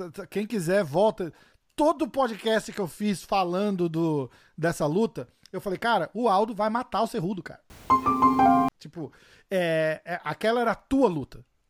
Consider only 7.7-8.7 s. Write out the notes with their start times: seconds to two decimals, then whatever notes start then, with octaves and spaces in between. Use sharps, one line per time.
7.90 C6
8.06 D6
8.22 C6
8.39 G5
8.45 F5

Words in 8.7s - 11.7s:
Tipo, é, é, aquela era a tua luta.